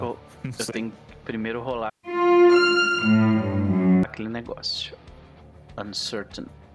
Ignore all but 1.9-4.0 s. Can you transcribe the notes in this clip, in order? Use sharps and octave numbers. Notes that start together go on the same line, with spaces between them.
F4
F6
A2
G2
F#2